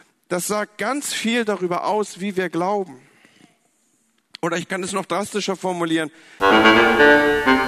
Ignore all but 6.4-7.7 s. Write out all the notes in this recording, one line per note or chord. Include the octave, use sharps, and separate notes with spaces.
G2
A2
A2
A#2
D3
C3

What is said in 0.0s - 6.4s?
das sagt ganz viel darüber aus, wie wir glauben. Oder ich kann es noch drastischer formulieren.